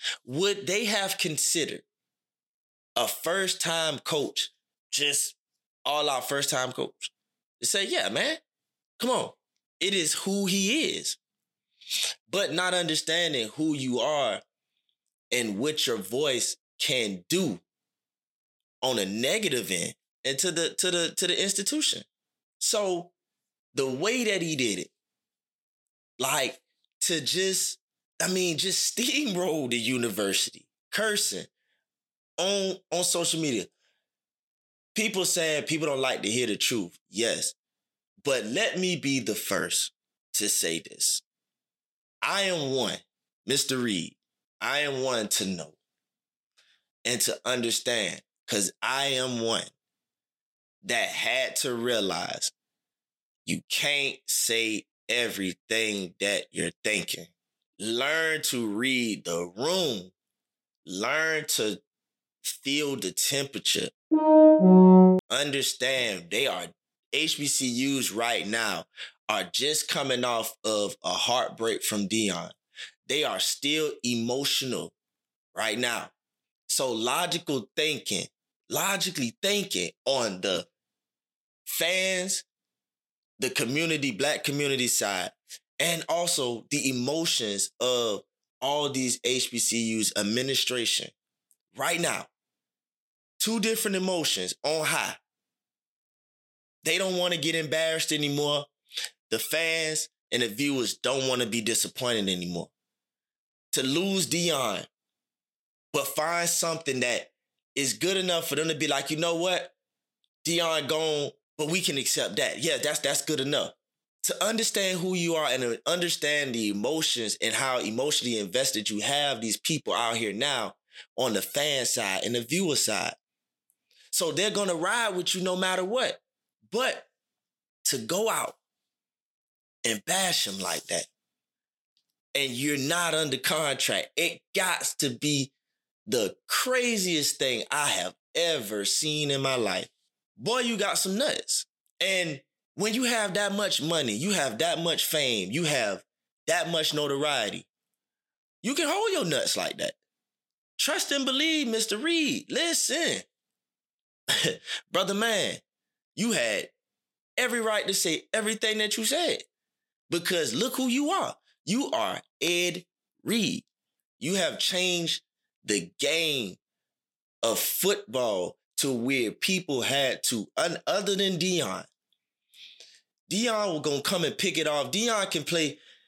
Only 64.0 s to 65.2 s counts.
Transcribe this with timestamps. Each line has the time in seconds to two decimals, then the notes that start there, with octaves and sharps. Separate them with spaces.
64.12 D#4
64.61 F#3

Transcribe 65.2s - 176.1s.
Understand they are HBCUs right now are just coming off of a heartbreak from Deion. They are still emotional right now. So logical thinking, logically thinking on the fans, the community, black community side, and also the emotions of all these HBCUs administration right now. Two different emotions on high. They don't want to get embarrassed anymore. The fans and the viewers don't want to be disappointed anymore. To lose Deion, but find something that is good enough for them to be like, you know what? Deion gone, but we can accept that. Yeah, that's that's good enough. To understand who you are and understand the emotions and how emotionally invested you have these people out here now on the fan side and the viewer side. So they're gonna ride with you no matter what. But to go out and bash them like that, and you're not under contract, it got to be the craziest thing I have ever seen in my life boy, you got some nuts. And when you have that much money, you have that much fame, you have that much notoriety, you can hold your nuts like that. Trust and believe, Mr. Reed. Listen, brother man, you had every right to say everything that you said because look who you are. You are Ed Reed. You have changed the game of football to where people had to, other than Deion, Deion was gonna come and pick it off. Deion can play